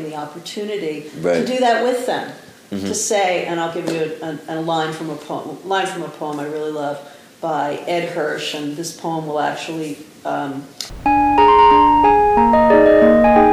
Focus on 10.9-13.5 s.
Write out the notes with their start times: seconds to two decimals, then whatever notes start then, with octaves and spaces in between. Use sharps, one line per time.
11.06 D4 G#5
11.38 G#4 A#5
11.48 C6
11.59 A#5
11.71 D4 A#5
12.04 G#4 G#5
12.37 A#3 A#5
12.53 D#5
12.70 G#4 D5
12.73 D#4
12.86 D#5
13.02 A#3 D#5
13.24 G#5
13.36 D#4 G#4 G5